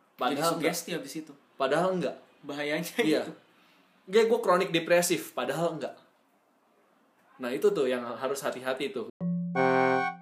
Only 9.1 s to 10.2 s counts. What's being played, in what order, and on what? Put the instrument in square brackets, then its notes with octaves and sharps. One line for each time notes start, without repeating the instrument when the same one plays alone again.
[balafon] F3
[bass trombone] C3 [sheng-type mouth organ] F#5 G5 C#6